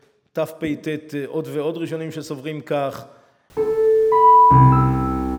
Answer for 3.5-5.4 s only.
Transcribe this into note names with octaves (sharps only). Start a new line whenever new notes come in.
A4
B5
C2
E6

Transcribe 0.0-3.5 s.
תפ"ט אה, עוד ועוד ראשונים שסוברים כך,